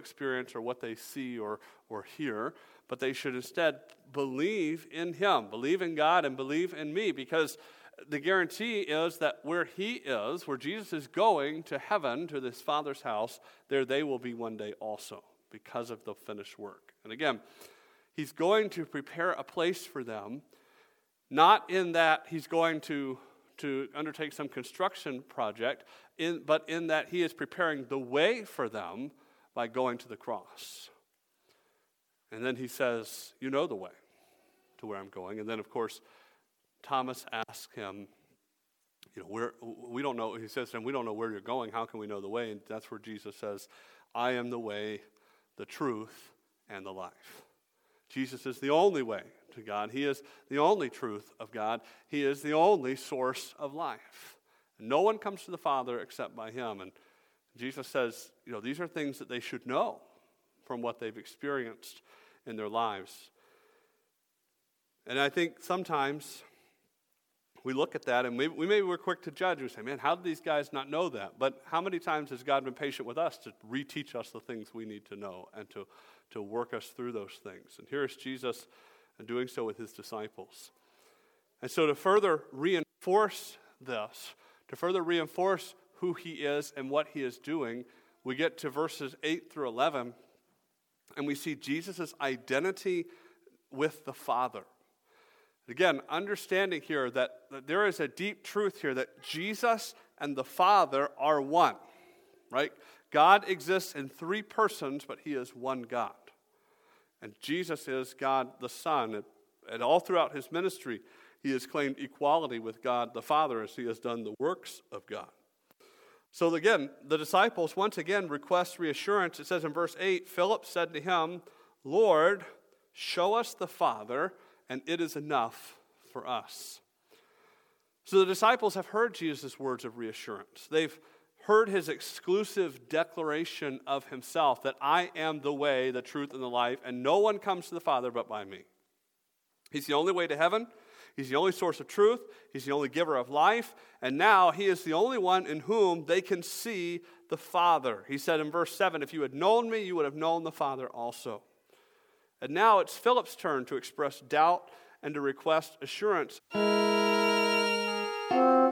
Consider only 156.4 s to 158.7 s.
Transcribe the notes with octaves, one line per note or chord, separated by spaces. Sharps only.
G#3 E4 A#4 F6
G#4
C4 F4 F#4